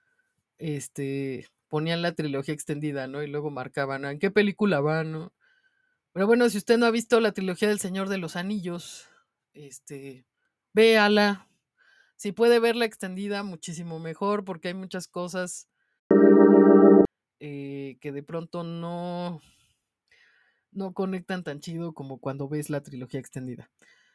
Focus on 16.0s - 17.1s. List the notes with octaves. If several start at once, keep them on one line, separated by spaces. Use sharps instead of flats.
G3 G#3 D4 E4 G4 A#4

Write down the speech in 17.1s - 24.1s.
eh, que de pronto no, no conectan tan chido como cuando ves la trilogía extendida.